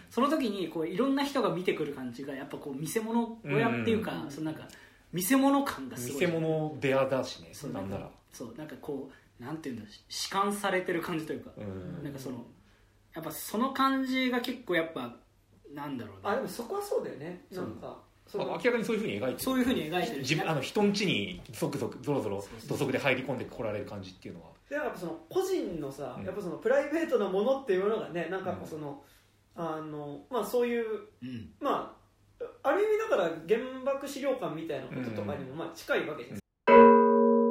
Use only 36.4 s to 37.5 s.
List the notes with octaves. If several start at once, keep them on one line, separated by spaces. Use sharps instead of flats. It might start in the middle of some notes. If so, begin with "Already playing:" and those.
A#3 G#4 A#4 C#5 B5 G6